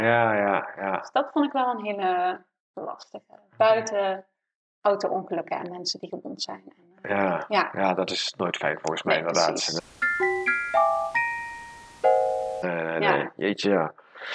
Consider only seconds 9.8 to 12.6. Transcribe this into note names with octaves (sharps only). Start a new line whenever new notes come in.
F6 A6 C7
F#4 G5 B6
F6 G#6 B6 C7 D7
E5 G5 G#5 D6
A#5 A#6 D7 D#7
A#4 C5 D#5 F#5 G#5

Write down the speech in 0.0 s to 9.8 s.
ja, ja, ja. Dus dat vond ik wel een hele lastige. Buiten auto-ongelukken en mensen die gewond zijn. En, eh, Ja, Ja. ja, dat is nooit fijn volgens mij Nee, inderdaad.